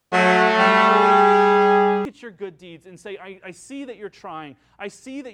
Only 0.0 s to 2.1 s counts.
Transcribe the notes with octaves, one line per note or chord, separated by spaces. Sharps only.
F#3 A3
G3
G#4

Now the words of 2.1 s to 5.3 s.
at your good deeds and say, I, I see that you're trying, I see that